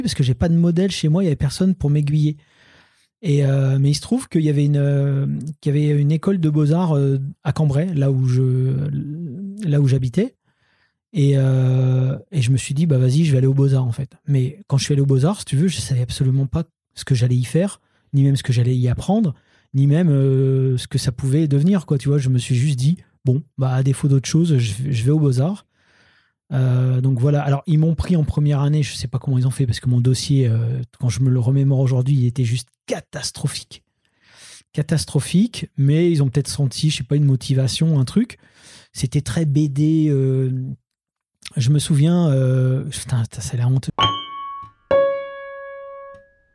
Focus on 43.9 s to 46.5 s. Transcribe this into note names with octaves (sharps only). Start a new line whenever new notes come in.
C#6 F#7 G7
C#5